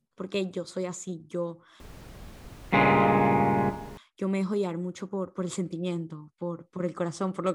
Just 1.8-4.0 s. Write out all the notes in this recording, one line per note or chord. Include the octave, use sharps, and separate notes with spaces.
G2 A#2 C#3 G#3